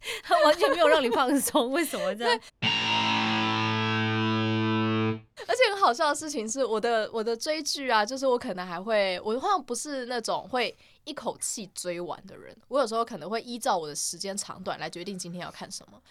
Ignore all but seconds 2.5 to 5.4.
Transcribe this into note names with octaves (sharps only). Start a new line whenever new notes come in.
A2 A#5